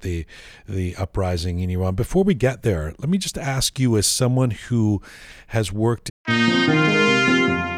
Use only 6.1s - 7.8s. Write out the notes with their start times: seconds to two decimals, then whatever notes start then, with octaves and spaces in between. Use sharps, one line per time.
6.27 A#2 D#4
6.48 F3 C4
6.67 D#3 F4
6.87 G#3 D#4 A#4
7.07 C3
7.27 F3 C4 G4
7.47 F2 F4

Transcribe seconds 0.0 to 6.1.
the the uprising in Iran. Before we get there, let me just ask you, as someone who has worked